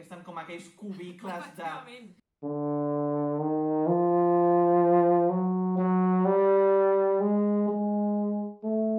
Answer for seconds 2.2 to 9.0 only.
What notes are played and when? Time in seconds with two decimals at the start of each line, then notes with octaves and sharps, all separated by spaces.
2.44 D3
3.39 D#3
3.87 F3
5.30 F#3
5.77 F#3
6.25 G3
7.20 G#3
7.68 G#3
8.64 A3